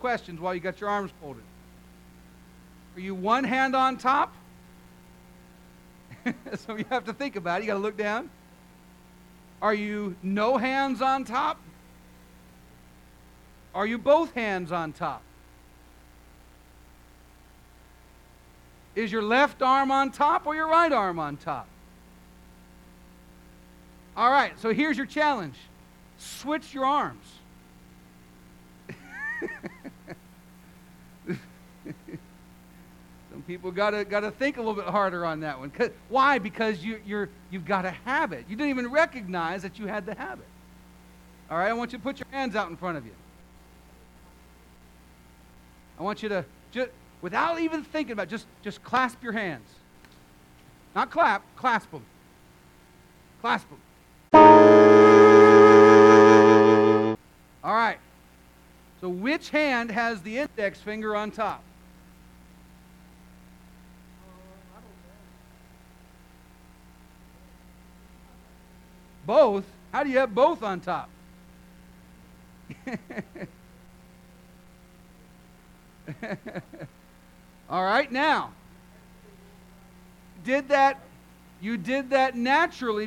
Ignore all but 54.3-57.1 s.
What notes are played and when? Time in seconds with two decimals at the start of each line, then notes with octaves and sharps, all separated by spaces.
54.34 A2 D#4 G#4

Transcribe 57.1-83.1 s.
All right. So which hand has the index finger on top? Both? How do you have both on top? All right, now, did that, you did that naturally